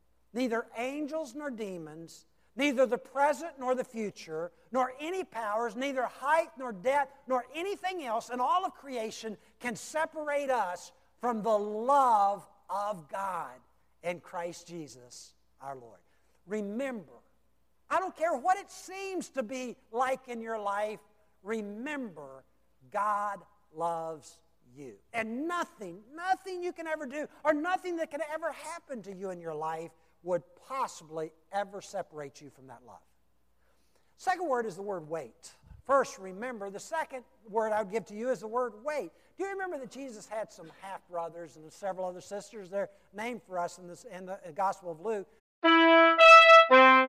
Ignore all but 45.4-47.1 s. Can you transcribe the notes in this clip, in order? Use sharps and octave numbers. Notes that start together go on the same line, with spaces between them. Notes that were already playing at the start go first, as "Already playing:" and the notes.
E4
E5
C4